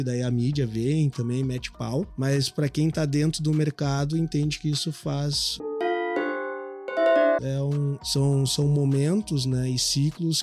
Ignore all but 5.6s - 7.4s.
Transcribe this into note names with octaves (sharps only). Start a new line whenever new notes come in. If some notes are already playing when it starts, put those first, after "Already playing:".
Already playing: D4 A4
F4 F5
D4 G4 C5
C5
E4 E5
C5
D4 D5